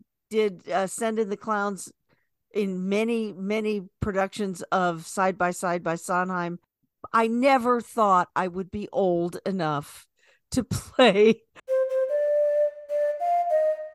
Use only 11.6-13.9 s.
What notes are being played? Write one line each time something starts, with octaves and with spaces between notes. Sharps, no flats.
C5
C5
D5
D5
F5
D#5